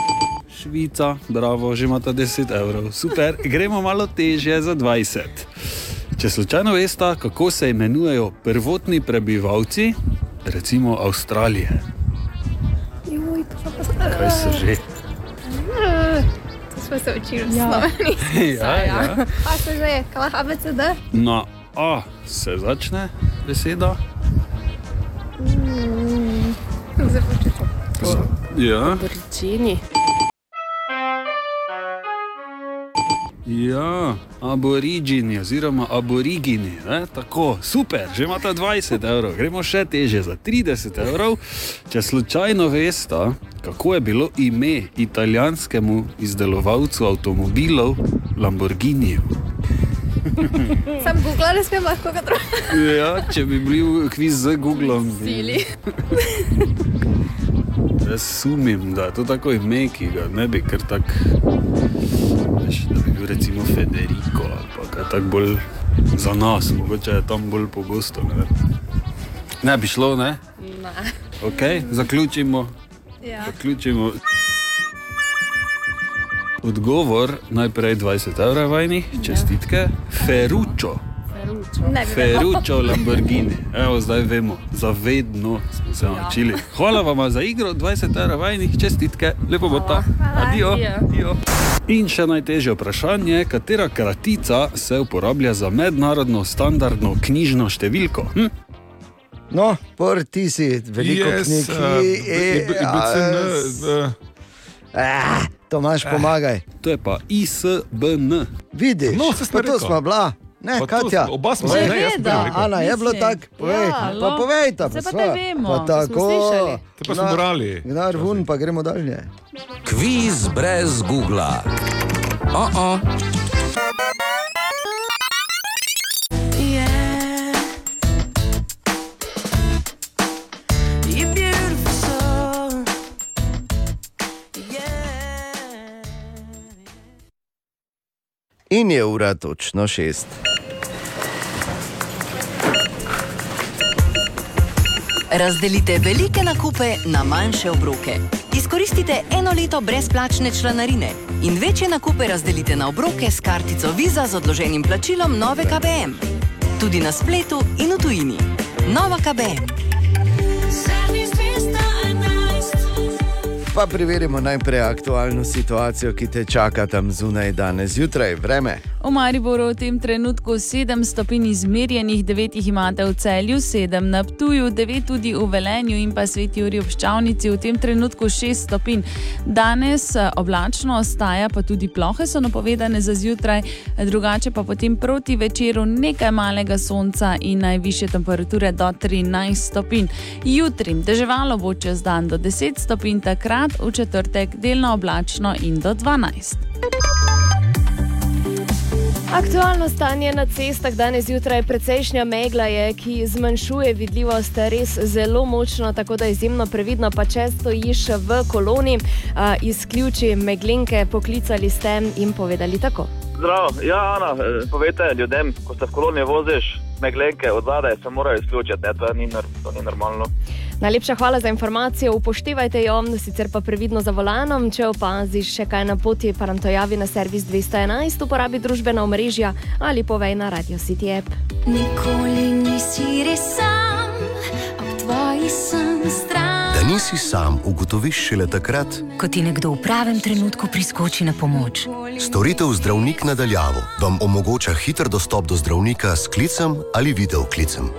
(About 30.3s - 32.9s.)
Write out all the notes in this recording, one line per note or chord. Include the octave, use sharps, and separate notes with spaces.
E5
C4
D5
F#3
G#4
C#4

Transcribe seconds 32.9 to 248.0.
Ja, aborigini oziroma aborigini. Ne? Tako, super, že imate 20 evrov, gremo še teže za 30 evrov. Če slučajno veste, kako je bilo ime italijanskemu izdelovalcu avtomobilov Lamborghini. Sam Google, ne smem lahko ga drugače. Ja, če bi bil kviz z Googlom, bi Sili. Jaz sumim, da je to tako ime, ki ga ne bi kar tako. Veš, Da bi bil recimo Federico ali kaj tako bolj za nas, mogoče je tam bolj pogosto. Ne, ne bi šlo, ne? Ne. Ok, zaključimo. Ja. zaključimo. Odgovor najprej 20 evrov vajni, čestitke, Ferruccio. Ne bi Ferruccio Lamborghini, evo zdaj vemo, zavedno smo se naučili. Hvala vam za igro, 20 evrov vajnih, čestitke, lepo bo ta. Adijo. adijo. In še najtežje vprašanje, katera kratica se uporablja za mednarodno standardno knjižno številko? Hm? No, por ti si veliko Yes, knjig. ki- IBCN, uh, Ah, Tomaš, pomagaj. To je pa ISBN. Vidiš, No, to smo bila. Ne, Pa to Katja. smo- oba smo se, prej rekel. Ana, je bilo tako? Povej, Ja, pa no. povej ta, Saj pa te vemo, Pa tako. Te pa smo brali. Gnar vun, pa gremo dalje. Kviz brez Google. Oh -oh. In je ura točno šest. Razdelite velike nakupe na manjše obroke. Izkoristite eno leto brezplačne članarine in večje nakupe razdelite na obroke s kartico Visa z odloženim plačilom nove KBM. Tudi na spletu in v tujini. Nova KBM. Pa preverimo najprej aktualno situacijo, ki te čaka tam zunaj danes zjutraj. Vreme. V Mariboru v tem trenutku 7 stopinj izmerjenih, 9 jih imate v celju, 7 na Ptuju, 9 tudi v Velenju in pa Sveti Juri ob Ščavnici, v tem trenutku 6 stopinj. Danes eh, oblačno ostaja, pa tudi plohe so napovedane za zjutraj, eh, drugače pa potem proti večeru nekaj malega sonca in najviše temperature do 13 stopinj. Jutri deževalo bo čez dan do 10 stopinj, takrat v četrtek delno oblačno in do 12. Aktualno stanje na cestah danes zjutraj precejšnja megla je, ki zmanjšuje vidljivost res zelo močno, tako da izjemno previdno, pa če stojiš v koloni, a, izključi meglenke, poklicali ste in povedali tako. Zdravo, ja, Ana, eh, povejte ljudem, ko se v koloni voziš, meglenke od zadaj se morajo izključiti, ne, to, ni, to ni normalno. Najlepša hvala za informacijo, upoštevajte jo, sicer pa previdno za volanom. Če opaziš še kaj na poti, pa nam to javi na servis 211, uporabi družbena omrežja ali povej na Radio City app. Nikoli nisi res sam, ob tvoji sem stran. Da nisi sam, ugotoviš šele takrat, Ko ti nekdo v pravem trenutku priskoči na pomoč. storitev zdravnik nadaljavo vam omogoča hiter dostop do zdravnika s klicem ali videoklicem.